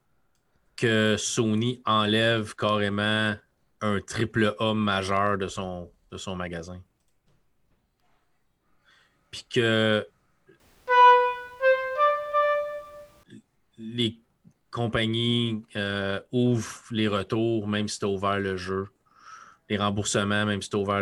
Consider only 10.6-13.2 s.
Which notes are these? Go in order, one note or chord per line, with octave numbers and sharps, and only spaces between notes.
B4
C5
D5
D5